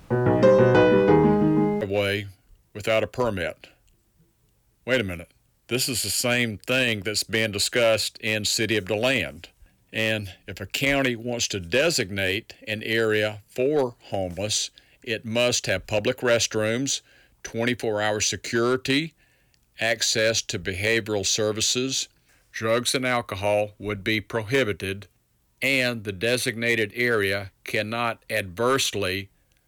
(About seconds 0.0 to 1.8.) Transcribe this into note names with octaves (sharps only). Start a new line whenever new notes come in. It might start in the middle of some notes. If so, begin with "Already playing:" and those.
B2
B1
G3 C5
B2
B1 B4
G3
D#2 G#4
G#3
D#3
G#3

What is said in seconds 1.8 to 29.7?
away without a permit. Wait a minute. This is the same thing that's being discussed in City of DeLand. And if a county wants to designate an area for homeless, it must have public restrooms, 24 hour security, access to behavioral services, drugs and alcohol would be prohibited, and the designated area cannot adversely